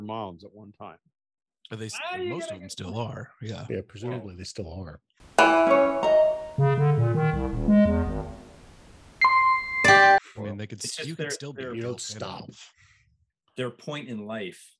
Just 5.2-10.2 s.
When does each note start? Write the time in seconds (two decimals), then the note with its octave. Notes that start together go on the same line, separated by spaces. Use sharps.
5.38 E3
5.67 C#4 C#5
6.03 D#5 A#5
6.58 C#3
6.78 D3
6.98 A#2
7.15 D#3
7.33 C2
7.51 D#1
7.68 G#3
7.85 E2
8.06 G#1
9.21 C6 C7
9.84 G4 D5